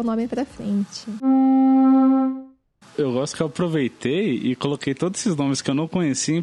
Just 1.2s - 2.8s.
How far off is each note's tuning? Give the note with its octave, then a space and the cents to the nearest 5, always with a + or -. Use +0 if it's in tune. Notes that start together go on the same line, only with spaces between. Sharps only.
C4 +20